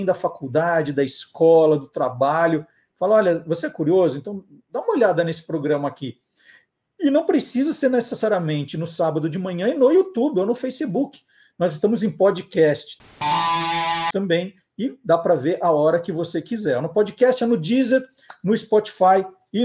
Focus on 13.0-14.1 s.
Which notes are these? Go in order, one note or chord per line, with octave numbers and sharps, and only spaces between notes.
D3
E3